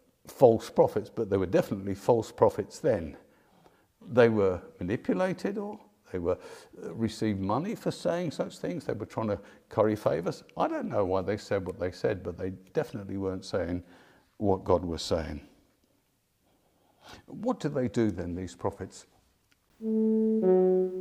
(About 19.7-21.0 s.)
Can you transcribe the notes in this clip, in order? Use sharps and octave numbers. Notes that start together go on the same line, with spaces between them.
A3
F#3